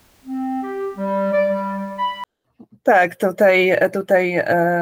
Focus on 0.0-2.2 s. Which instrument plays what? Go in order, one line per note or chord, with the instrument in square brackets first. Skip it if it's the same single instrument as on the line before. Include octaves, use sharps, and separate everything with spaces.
[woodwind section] C4
G4
G3
D5
G3
B5